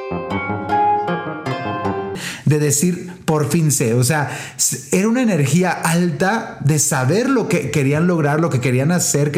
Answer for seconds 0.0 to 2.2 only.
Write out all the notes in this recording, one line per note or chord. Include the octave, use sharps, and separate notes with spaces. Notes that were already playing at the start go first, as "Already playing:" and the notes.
Already playing: G4 C5
F2
G2 C#4
G#2
G#2 F4 G#4
F3 A#3
D#3
C3 F4 C5
G#2
G2 G4